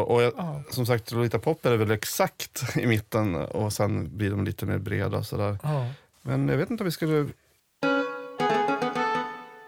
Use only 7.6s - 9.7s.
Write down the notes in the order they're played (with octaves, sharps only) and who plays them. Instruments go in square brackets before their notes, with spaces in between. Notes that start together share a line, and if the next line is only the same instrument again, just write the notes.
[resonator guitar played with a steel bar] C#4 [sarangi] B4
[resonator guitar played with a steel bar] B3 [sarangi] G#4
[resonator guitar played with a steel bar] A3
B3
C#4
B3
[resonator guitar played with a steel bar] B3 [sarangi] A4
[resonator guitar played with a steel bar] B3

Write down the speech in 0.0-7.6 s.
Och jag, Ja. som sagt, Lolita Pop är väl exakt i mitten och sen blir de lite mer breda och sådär. Ja. Men jag vet inte om vi skulle